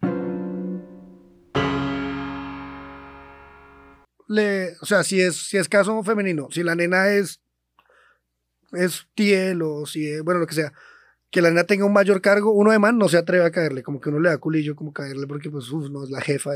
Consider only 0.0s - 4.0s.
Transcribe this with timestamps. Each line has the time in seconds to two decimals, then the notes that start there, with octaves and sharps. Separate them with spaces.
0.03 F#3 C#4 D4 F4 B4 C5
1.55 C#2 F#2 C#3 B6 F#7